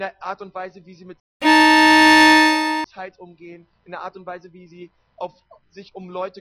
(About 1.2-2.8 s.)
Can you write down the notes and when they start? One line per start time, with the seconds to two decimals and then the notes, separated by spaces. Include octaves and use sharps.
1.43 D#4 A5